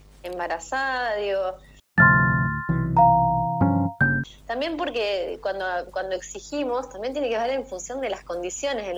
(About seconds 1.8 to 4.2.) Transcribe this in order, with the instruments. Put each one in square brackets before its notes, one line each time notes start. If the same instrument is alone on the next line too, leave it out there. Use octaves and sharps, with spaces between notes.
[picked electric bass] G1 C3 F3 [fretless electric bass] D2 A2 [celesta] C6 F6 A6
[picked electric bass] B1 [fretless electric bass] C3 E3
[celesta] F5 A#5
[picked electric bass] G2 F3 C#4
[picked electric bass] G1 [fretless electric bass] C#3 A#3 [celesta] G6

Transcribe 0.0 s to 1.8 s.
embarazada, digo,